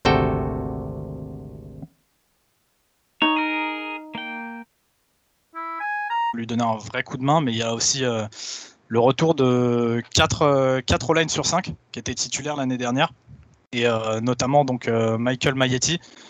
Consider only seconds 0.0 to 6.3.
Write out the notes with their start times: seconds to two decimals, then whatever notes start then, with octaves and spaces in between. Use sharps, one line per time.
0.05 G#1 D2 C3 F#4 A4 G5
3.22 D#4 C#5
3.36 G#4 A#4
4.15 A#3 G5
5.55 E4
5.80 G#5
6.10 A#5